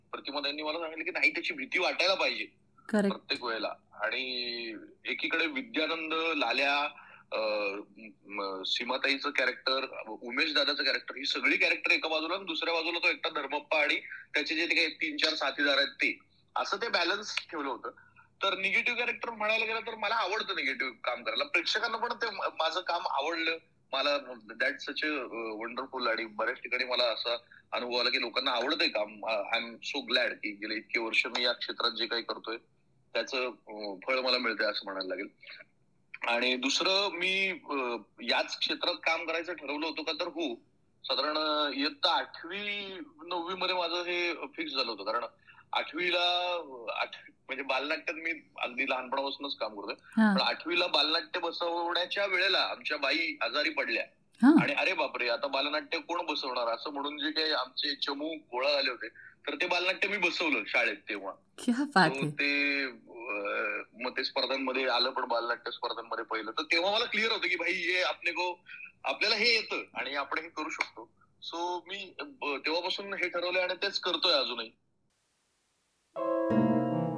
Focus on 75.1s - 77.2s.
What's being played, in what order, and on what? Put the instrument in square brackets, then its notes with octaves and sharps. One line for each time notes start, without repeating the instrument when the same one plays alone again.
[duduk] E4 [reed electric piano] C5 C#5 E5
[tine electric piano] C3 D#4 [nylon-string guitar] A#3
[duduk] E3